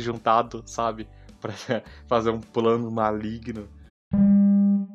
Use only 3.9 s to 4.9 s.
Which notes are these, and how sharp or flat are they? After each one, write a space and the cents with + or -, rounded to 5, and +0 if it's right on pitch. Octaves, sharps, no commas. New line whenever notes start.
G3 +40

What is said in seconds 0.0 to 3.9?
juntado, sabe? Pra fazer um plano maligno